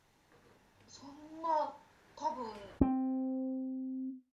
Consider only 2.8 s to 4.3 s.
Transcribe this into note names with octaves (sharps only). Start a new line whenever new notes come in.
C4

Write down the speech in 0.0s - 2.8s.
そんな多分